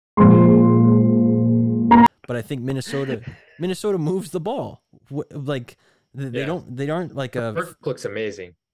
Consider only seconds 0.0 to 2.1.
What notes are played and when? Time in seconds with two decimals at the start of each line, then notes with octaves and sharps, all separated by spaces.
0.17 A#2 F3 G#3 C6
1.91 A#3 A#5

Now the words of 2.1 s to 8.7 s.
but I think Minnesota Minnesota moves the ball. Like they they Yeah. don't they aren't like a Kirk looks amazing.